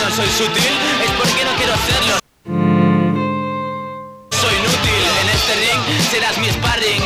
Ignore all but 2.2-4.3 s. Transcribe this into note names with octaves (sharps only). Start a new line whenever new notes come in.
G#2 D3 F3
C5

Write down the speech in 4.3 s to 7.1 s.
soy inútil. En este ring serás mi sparring.